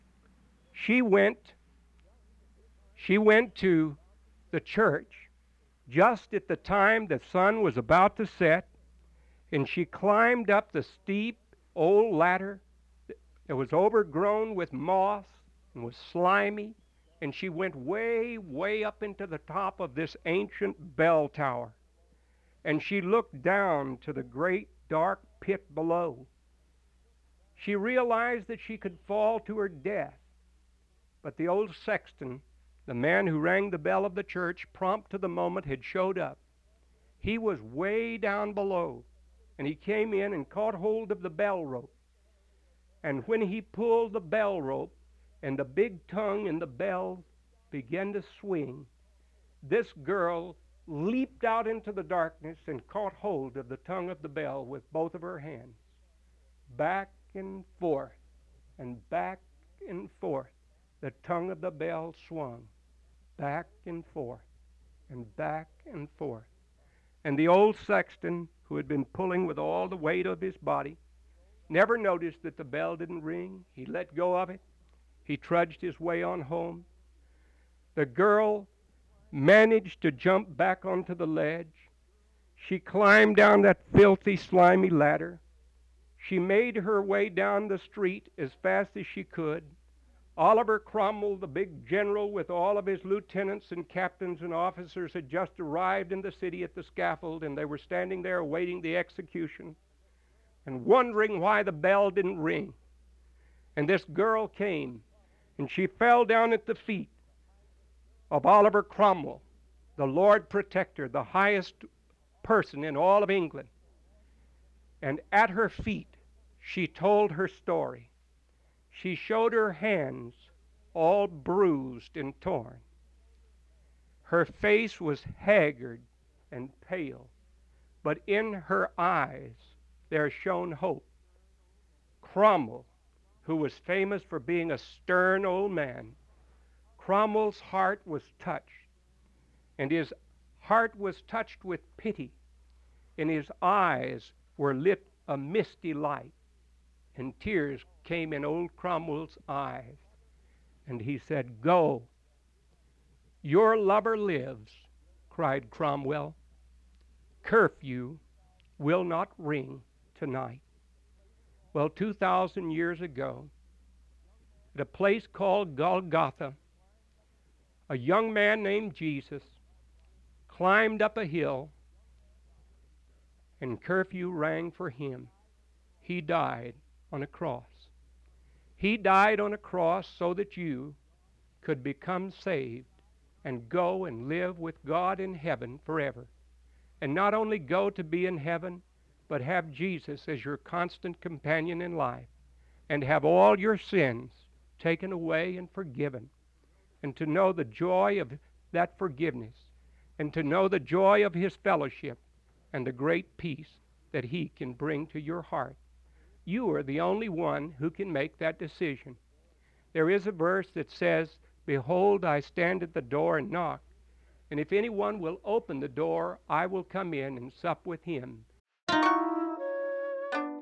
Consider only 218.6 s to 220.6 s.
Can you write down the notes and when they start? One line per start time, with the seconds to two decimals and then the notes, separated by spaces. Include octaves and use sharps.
218.88 D#4 F4 E5
219.03 E4 F#4 C#6
219.59 C#5
220.32 B3 D4